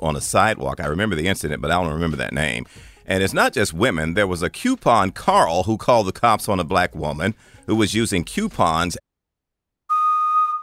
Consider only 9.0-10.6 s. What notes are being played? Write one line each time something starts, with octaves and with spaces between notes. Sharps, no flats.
D#6